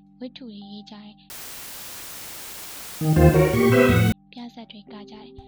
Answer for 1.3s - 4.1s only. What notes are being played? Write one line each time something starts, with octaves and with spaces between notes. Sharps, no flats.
D#3
D#2 D#3 F4 C5
F#4 A#4 C#5
A#2 G4 C#6
B3 G4 B4 C5 E5
F2 A2 F#5